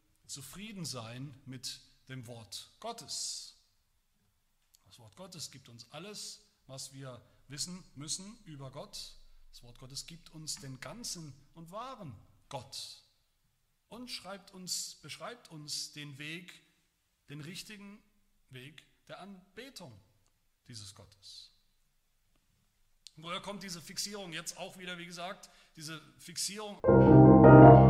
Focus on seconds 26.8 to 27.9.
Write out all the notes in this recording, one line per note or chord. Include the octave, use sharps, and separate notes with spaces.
C5
C2 A#4
C3 D#3
C2 C5
C3 D#3 A#4 D#5
C2 C5 F5